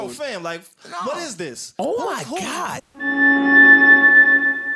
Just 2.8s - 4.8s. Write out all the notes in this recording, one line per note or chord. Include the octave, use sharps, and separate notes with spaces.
C#4 A6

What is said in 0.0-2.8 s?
"Yo, fam, like, what is this? Oh Who- my who's God.